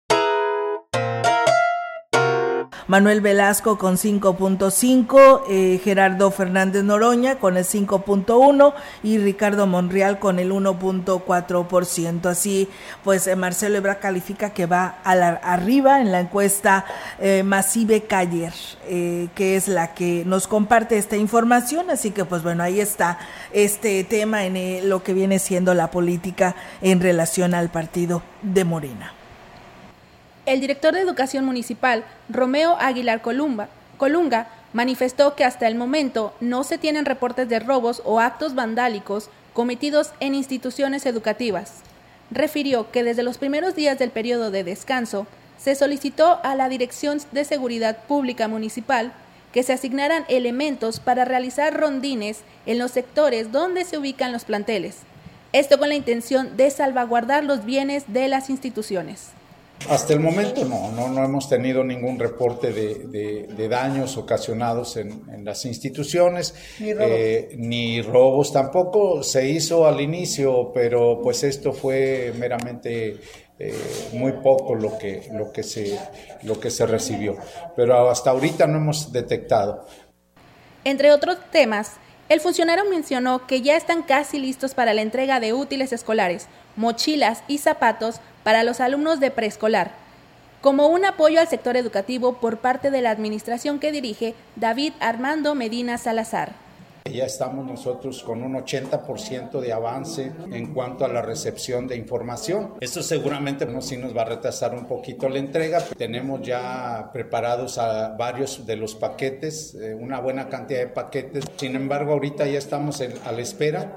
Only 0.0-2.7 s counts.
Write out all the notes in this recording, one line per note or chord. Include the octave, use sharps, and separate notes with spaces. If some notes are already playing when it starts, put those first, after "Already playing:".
E4 G#4 B4 A#5
A#2 C4
E4 A#4 F5
E5 F5
C3 F4 F#4 A#4